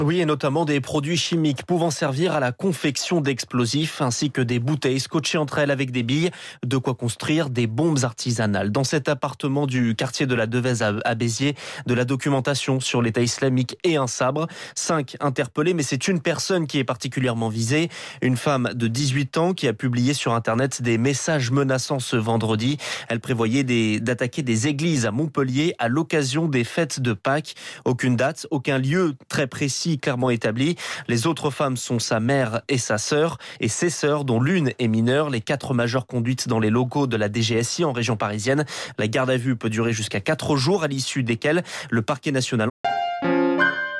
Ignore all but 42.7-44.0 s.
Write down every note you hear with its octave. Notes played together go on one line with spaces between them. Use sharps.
F5 G5
F3 C#4
D5 C6 F#6 G6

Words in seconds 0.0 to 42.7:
Oui, et notamment des produits chimiques pouvant servir à la confection d'explosifs, ainsi que des bouteilles scotchées entre elles avec des billes, de quoi construire des bombes artisanales. Dans cet appartement du quartier de la Devèze à Béziers, de la documentation sur l'État islamique et un sabre. Sabre. Cinq interpellés, mais c'est une personne qui est particulièrement visée. Une femme de 18 ans qui a publié sur Internet des messages menaçants ce vendredi. Elle prévoyait d'attaquer des églises à Montpellier à l'occasion des fêtes de Pâques. Aucune date, aucun lieu très précis clairement établi. Les autres femmes sont sa mère et sa sœur et ses sœurs dont l'une est mineure. Les quatre majeures conduites dans les locaux de la DGSI en région parisienne. La garde à vue peut durer jusqu'à quatre jours à l'issue desquels le parquet national